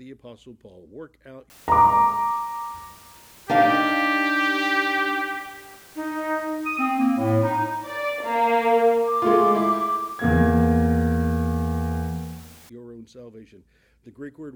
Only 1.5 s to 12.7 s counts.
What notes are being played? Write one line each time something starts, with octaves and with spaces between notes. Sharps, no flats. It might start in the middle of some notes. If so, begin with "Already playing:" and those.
A#5 D6
D4 D#4 G4 F5
D#4
D#6
C4
A#3
A2
D#4
D5
A#3
D6
G#3 A3 F4
E4
E2 A#3 G#6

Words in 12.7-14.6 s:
your own salvation. The Greek word